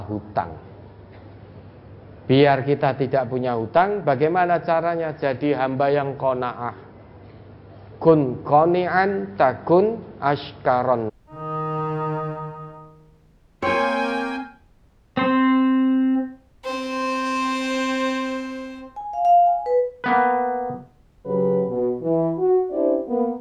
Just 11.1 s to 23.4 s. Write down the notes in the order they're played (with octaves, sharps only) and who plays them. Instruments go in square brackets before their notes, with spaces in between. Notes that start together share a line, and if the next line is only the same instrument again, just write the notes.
[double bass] D#3 D#4
[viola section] A#3 G5 G#5 [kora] C4 C#5
[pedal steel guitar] C4 C5
[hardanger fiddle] C4 C5
[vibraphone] G#5
F5
F5
G#5
B4
[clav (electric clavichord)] A#3 B3 B4
[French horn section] C#3 F#3 C#4 G4 G#4 B4
B2
E3
F#4
C#4 D4 E4 G4 C5 D5
A#3 B3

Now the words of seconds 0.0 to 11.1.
hutang. Biar kita tidak punya hutang, bagaimana caranya jadi hamba yang kona'ah? Kun koni'an takun ashkaron